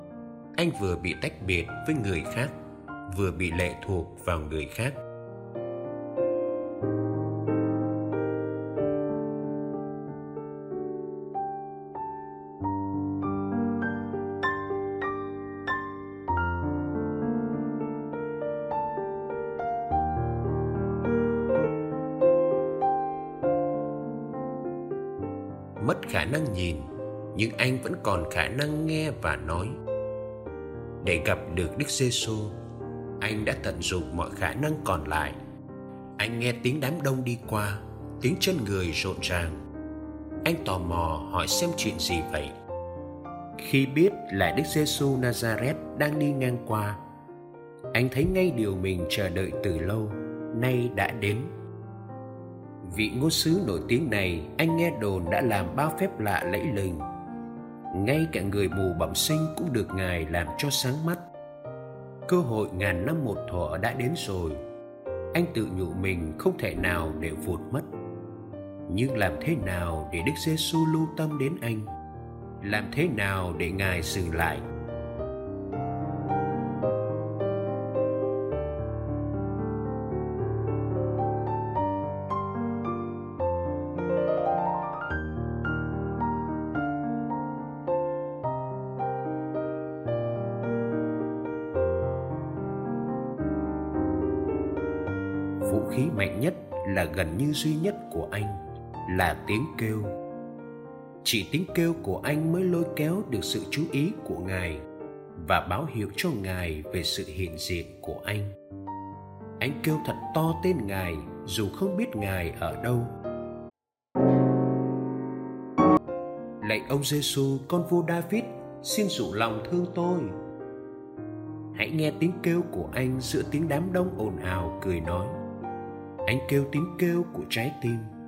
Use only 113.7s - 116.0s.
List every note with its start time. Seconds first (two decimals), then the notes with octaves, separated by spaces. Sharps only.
114.15 C3 F#3 A3 D#4
115.78 D#3 F#3 A3 D#4 C#6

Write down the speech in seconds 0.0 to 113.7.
anh vừa bị tách biệt với người khác, vừa bị lệ thuộc vào người khác. Mất khả năng nhìn, nhưng anh vẫn còn khả năng nghe và nói để gặp được Đức Giêsu, anh đã tận dụng mọi khả năng còn lại. Anh nghe tiếng đám đông đi qua, tiếng chân người rộn ràng. Anh tò mò hỏi xem chuyện gì vậy. Khi biết là Đức Giêsu Nazareth đang đi ngang qua, anh thấy ngay điều mình chờ đợi từ lâu, nay đã đến. Vị ngôn sứ nổi tiếng này, anh nghe đồn đã làm bao phép lạ lẫy lừng ngay cả người mù bẩm sinh cũng được ngài làm cho sáng mắt. Cơ hội ngàn năm một thuở đã đến rồi. Anh tự nhủ mình không thể nào để vụt mất. Nhưng làm thế nào để đức giêsu lưu tâm đến anh? Làm thế nào để ngài dừng lại? Vũ khí mạnh nhất là gần như duy nhất của anh là tiếng kêu. Chỉ tiếng kêu của anh mới lôi kéo được sự chú ý của ngài và báo hiệu cho ngài về sự hiện diện của anh. Anh kêu thật to tên ngài, dù không biết ngài ở đâu.